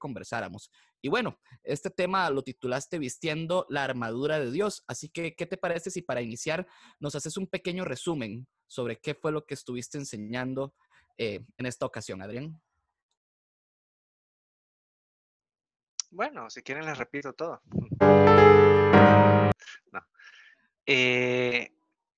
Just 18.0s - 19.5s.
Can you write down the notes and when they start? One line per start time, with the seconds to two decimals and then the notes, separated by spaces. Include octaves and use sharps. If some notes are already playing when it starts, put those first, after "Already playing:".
Already playing: G2 D3 G3 G#4
18.27 A4
18.38 G#4
18.93 G#2 D#3 G3 A#4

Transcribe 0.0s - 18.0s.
conversáramos. Y bueno, este tema lo titulaste Vistiendo la armadura de Dios. Así que, ¿qué te parece si para iniciar nos haces un pequeño resumen sobre qué fue lo que estuviste enseñando eh, en esta ocasión, Adrián? Bueno, si quieren les repito todo.